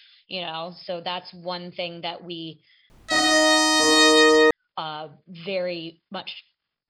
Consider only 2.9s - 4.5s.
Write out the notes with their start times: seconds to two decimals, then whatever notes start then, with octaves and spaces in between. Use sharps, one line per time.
3.11 D#4 D#5 F#5
3.79 D#3